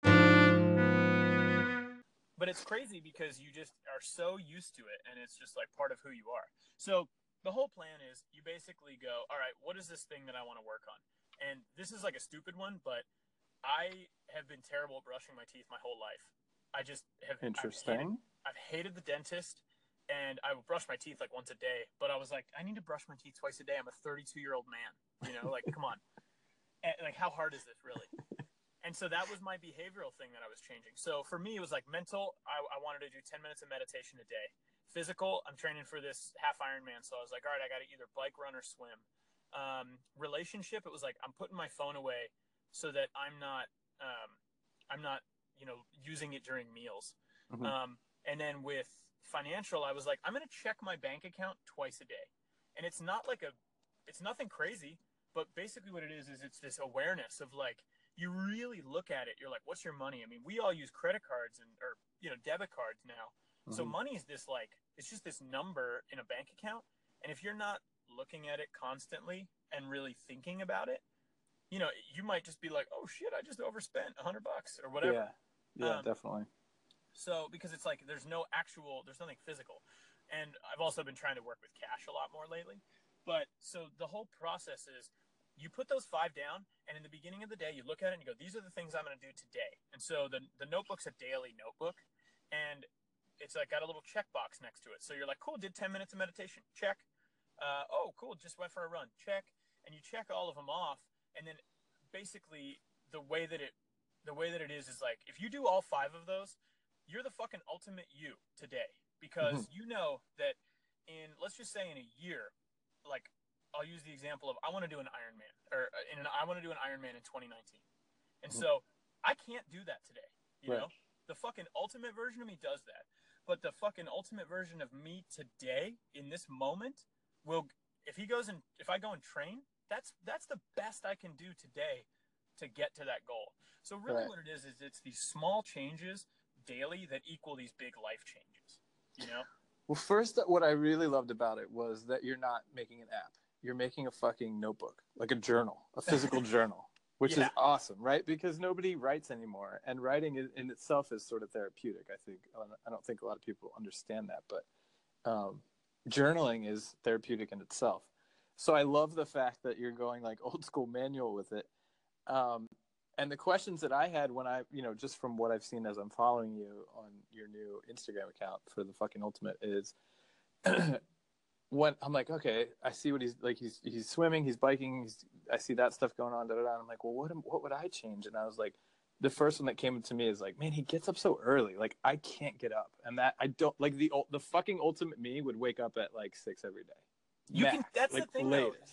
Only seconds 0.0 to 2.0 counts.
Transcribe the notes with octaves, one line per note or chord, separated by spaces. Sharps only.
G#2 F3 D4
B3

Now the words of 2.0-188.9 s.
but it's crazy because you just are so used to it and it's just like part of who you are. So the whole plan is you basically go all right what is this thing that i want to work on? And this is like a stupid one but i have been terrible at brushing my teeth my whole life. I just have I've hated, Interesting. I've hated the dentist and i will brush my teeth like once a day but i was like i need to brush my teeth twice a day. I'm a 32 year old man you know like come on. And, like how hard is this really and so that was my behavioral thing that i was changing. So for me it was like mental. I, I wanted to do 10 minutes of meditation a day. Physical i'm training for this half ironman so i was like all right i got to either bike run or swim. Um, relationship it was like i'm putting my phone away so that i'm not um, i'm not you know using it during meals. Mhm. um, and then with financial i was like i'm going to check my bank account twice a day. And it's not like a it's nothing crazy but basically what it is is it's this awareness of like you really look at it you're like what's your money i mean we all use credit cards and or you know debit cards now so Mhm. money is this like it's just this number in a bank account and if you're not looking at it constantly and really thinking about it you know you might just be like oh shit i just overspent a 100 bucks or whatever Yeah. Yeah, Um, definitely. so because it's like there's no actual there's nothing physical. And I've also been trying to work with cash a lot more lately. But so the whole process is you put those five down and in the beginning of the day you look at it and you go, These are the things I'm gonna do today. And so the the notebook's a daily notebook and it's like got a little checkbox next to it. So you're like, Cool, did ten minutes of meditation. Check. Uh, oh, cool, just went for a run. Check. And you check all of them off and then basically the way that it the way that it is is like if you do all five of those you're the fucking ultimate you today because you know that in let's just say in a year like i'll use the example of i want to do an ironman or uh, in an i want to do an ironman in 2019 and so i can't do that today you Right. know the fucking ultimate version of me does that but the fucking ultimate version of me today in this moment will if he goes and if i go and train that's that's the best i can do today to get to that goal so really Right. what it is is it's these small changes daily that equal these big life changes you know Well, first, what I really loved about it was that you're not making an app. You're making a fucking notebook, like a journal, a physical journal. which Yeah. is awesome, right? Because nobody writes anymore, and writing in, in itself is sort of therapeutic. I think I don't think a lot of people understand that, but um, journaling is therapeutic in itself. So I love the fact that you're going like old school manual with it. Um, and the questions that I had when I, you know, just from what I've seen as I'm following you on your new Instagram account for the fucking ultimate is when I'm like, okay, I see what he's like. He's he's swimming, he's biking. He's, I see that stuff going on. Da, da, da. I'm like, well, what am- what would I change? And I was like, the first one that came to me is like, man, he gets up so early. Like I can't get up, and that I don't like the the fucking ultimate me would wake up at like six every day. You can. That's like, the thing, latest.